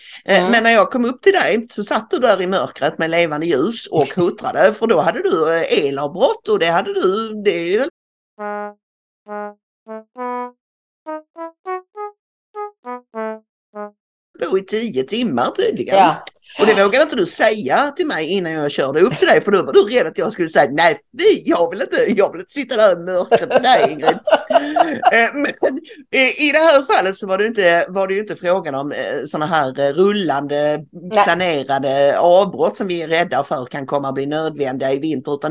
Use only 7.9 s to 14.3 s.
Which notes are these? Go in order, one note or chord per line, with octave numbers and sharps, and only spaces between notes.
G#3
G#3
A3
B3
D#4
E4
F#4
G#4
G#4
B3
A3
G#3